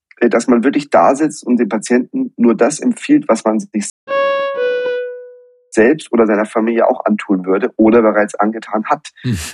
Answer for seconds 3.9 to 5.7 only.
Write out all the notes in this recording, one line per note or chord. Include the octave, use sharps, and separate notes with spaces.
C#5
B4